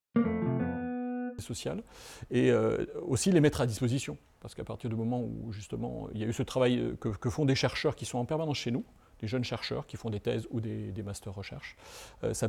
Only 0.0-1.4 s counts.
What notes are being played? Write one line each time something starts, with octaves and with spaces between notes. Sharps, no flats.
A#3
F2 A3
C3 F3
F2 B3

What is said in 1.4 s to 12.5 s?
et sociales, et euh, aussi les mettre à disposition. Parce qu'à partir du moment où justement il y a eu ce travail euh, que, font des chercheurs qui sont en permanence chez nous, des jeunes chercheurs qui font des thèses ou des, des masters recherche, ça